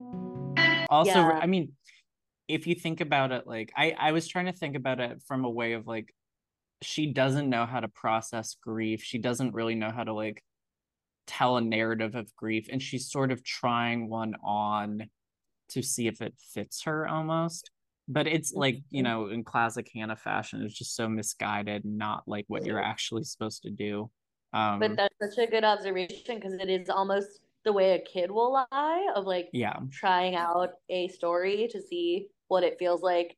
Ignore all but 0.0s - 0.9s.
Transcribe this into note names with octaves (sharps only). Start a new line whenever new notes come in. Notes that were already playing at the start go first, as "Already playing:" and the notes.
Already playing: B3
F#3
C#3
C#4 E4